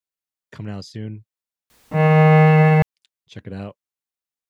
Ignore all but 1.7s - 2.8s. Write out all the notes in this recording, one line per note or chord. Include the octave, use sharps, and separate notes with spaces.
D#3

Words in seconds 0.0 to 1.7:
coming out soon.